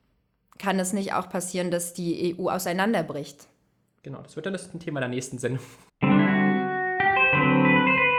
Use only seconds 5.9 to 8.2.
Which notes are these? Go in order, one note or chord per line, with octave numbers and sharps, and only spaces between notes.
D3 G3 C4
D4
E4
F#4
G4
C5
D3 F#3 C4 B4
B4
B4
C5
B4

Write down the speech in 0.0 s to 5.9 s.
kann es nicht auch passieren, dass die EU auseinanderbricht. genau, das wird dann das Thema der nächsten Sendung.